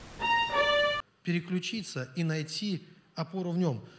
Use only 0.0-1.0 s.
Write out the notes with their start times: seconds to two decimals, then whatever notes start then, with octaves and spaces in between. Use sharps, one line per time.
0.21 A#5
0.56 D5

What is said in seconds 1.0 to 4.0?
переключиться и найти опору в нем.